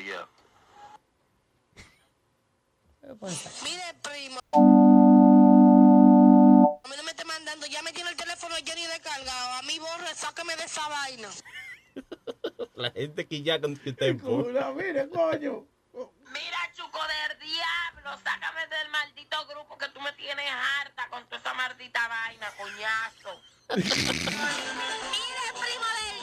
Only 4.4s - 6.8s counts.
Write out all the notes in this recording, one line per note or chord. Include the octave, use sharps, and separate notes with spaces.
G3 B3 D4